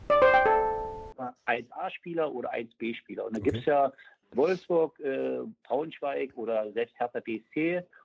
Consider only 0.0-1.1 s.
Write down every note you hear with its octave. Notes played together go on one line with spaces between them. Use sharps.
D5
C5
G5
A4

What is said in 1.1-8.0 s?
mal 1A-Spieler oder 1B-Spieler. Und da okay. gibt es ja Wolfsburg, äh, Braunschweig oder selbst Hertha BSC